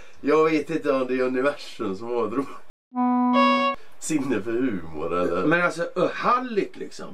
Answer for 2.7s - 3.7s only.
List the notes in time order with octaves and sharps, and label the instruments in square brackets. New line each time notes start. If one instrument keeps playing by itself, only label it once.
[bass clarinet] B3
[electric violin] C#5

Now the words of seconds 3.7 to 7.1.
sinne för humor eller? Men alltså ö, Hallick liksom.